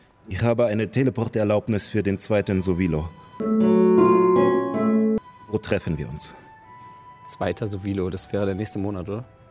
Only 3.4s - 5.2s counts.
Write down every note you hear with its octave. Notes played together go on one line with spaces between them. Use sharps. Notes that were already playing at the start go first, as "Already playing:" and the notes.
Already playing: A3 C#4
F#3
F4
C#4
A3